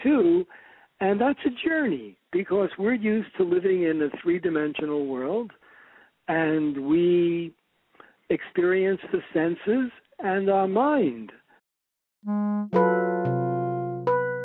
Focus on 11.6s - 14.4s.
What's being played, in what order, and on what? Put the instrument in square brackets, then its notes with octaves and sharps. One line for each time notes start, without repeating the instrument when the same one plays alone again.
[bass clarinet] G#3
[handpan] F#3 A4 B4 [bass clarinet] F4
[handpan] C3
B4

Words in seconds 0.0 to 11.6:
two, and that's a journey because we're used to living in a three dimensional world and we experience the senses and our mind